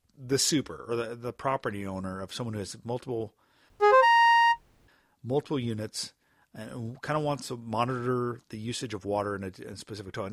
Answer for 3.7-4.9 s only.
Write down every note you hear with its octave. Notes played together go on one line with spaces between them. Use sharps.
G#4
C5
A#5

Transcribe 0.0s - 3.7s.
the super or the, the property owner of someone who has multiple